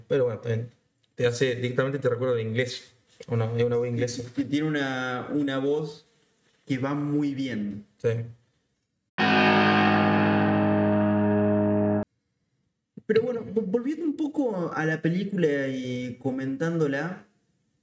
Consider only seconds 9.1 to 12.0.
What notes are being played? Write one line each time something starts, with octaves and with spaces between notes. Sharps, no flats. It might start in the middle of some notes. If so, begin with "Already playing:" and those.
G#2 F#4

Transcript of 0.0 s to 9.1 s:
Pero bueno, también te hace, directamente te recuerda en inglés. Una, es una voz inglesa. Que tiene una, una voz que va muy bien. Sí.